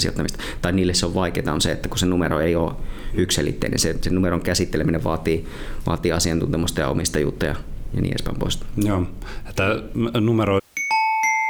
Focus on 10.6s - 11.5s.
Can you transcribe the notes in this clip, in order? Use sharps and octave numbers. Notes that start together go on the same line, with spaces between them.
C#7
A5
C7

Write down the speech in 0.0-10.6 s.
sijoittamista, tai niille se on vaikeaa, on se, että kun se numero ei ole yksilitteinen, se, se numeron käsitteleminen vaatii, vaatii asiantuntemusta ja omistajuutta ja ja niin edespäin pois. Joo, että numero